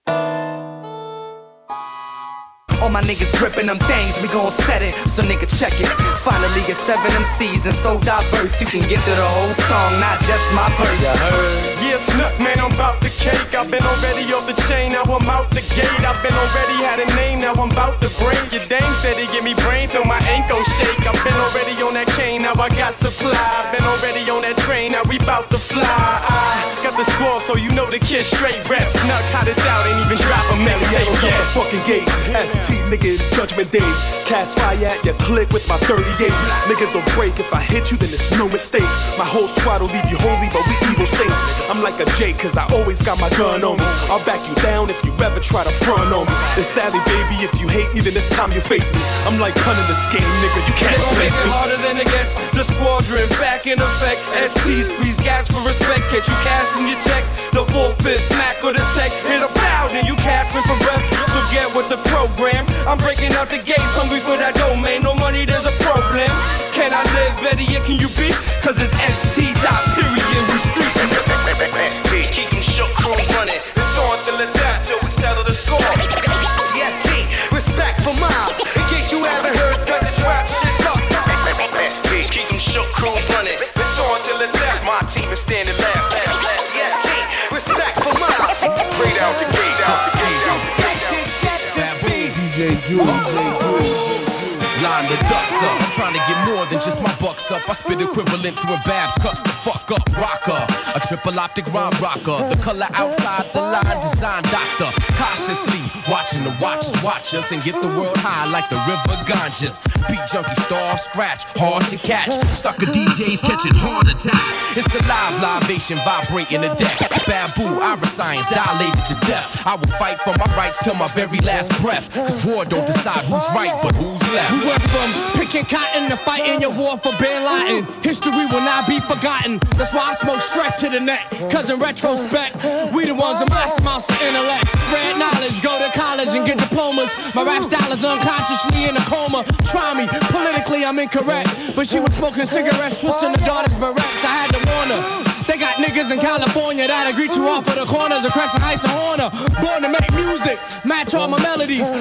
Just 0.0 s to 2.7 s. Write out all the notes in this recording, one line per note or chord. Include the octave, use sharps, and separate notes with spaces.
D#3 B3 D4 D#4 C5 E5 A5
A4
G#5 B5 C#6 D#6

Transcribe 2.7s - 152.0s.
All my niggas gripping them things, we gon' set it. So nigga, check it. Finally, it's seven MCs and so diverse. You can get to the whole song, not just my verse. Yeah, snuck, man, I'm about the cake. I've been already off the chain, now I'm out the gate. I've been already had a name, now I'm about to break. Your dame steady give me brains, so my gon' shake. I've been already on that cane, now I got supply. Been already on that train, now we bout to fly. I got the squall, so you know the kid straight rep. Snuck, how this out, ain't even drop a mixtape yet. the fucking gate. ST nigga is judgment day. Cast fire at your click with my 38. Niggas don't break. If I hit you, then it's no mistake. My whole squad will leave you holy, but we evil saints. I'm like a J, cause I always got my gun on me. I'll back you down if you ever try to front on me. Then Stally, baby, if you hate me, then it's time you face me. I'm like hunting this game, nigga. You can't They gon' make place it me. Harder than it gets. The squadron back in effect. ST squeeze gas for respect. Catch you cashing your check. The full fifth Mac or the tech. Hit a pound and you gasping for breath. So get with the program. I'm breaking out the gates, hungry for that domain. No money, there's a problem. Can I live better? Yeah, can you be? Cause it's ST dot period. We streaking. ST, keep them shook crews running. It's on till the out till we settle the score. Yes, T, respect for miles. In case you haven't heard, cut this rap shit up. ST, keep them shook crews running. It's on till the out. My team is standing last. last, last. Yes, T, respect for miles. Straight out the gate, out the gate, out the gate. DJ Drew, DJ Drew. Line the ducks up, trying to get more than just my bucks up. I spit equivalent to a Babu cuts the fuck up. Rocker, a triple optic rhyme rocker. The color outside the line, design doctor. Cautiously watching the watchers watch us and get the world high like the river Ganges. Beat junkie star scratch, hard to catch. Sucker DJs catching heart attacks. It's the live libation vibrating the deck. Babu, iris science dilated to death. I will fight for my rights till my very last breath. Cause war don't decide who's right, but who's left. We went from picking cotton fight in your war for Bin Laden. History will not be forgotten. That's why I smoke Shrek to the neck. Cause in retrospect, we the ones with master amounts of intellect. Spread knowledge, go to college and get diplomas. My rap style is unconsciously in a coma. Try me, politically I'm incorrect. But she was smoking cigarettes, twisting her daughter's barrettes. I had to warn her. They got niggas in California that'll greet you off of the corners of Crescent Heights and Horner. Born to make music, match all my melodies.